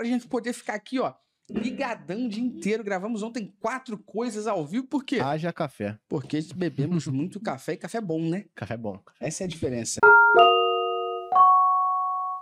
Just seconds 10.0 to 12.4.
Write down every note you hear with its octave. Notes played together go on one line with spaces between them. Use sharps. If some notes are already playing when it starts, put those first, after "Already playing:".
G#4 A#5 F6
F#4 A#4 F5 D#6 F7
F#5 C#6